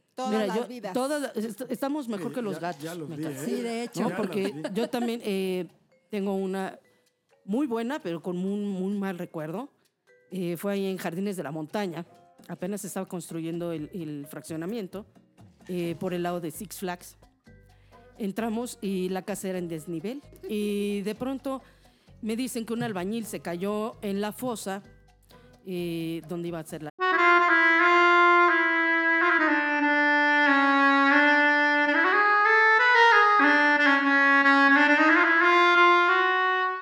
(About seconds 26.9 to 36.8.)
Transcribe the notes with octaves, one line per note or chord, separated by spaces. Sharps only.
F#4
E4
F4
F4
E4
F4
E4
F4
E4
D#4
D4
D4
C#4
D4
D4
E4
F#4
G#4
A4
B4
A#4
G#4
C#4
D4
D4
C#4
C#4
C#4
C#4
D4
D4
D#4
E4
F4
E4
F4
F4
F#4